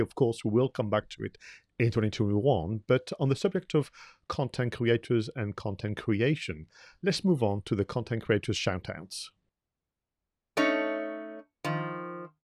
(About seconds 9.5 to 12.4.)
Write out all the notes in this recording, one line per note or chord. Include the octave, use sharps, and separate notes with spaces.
A3 C#4 D#4 C#5
D#3 F3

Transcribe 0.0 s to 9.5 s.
Of course, we will come back to it in 2021. But on the subject of content creators and content creation, let's move on to the content creators shoutouts.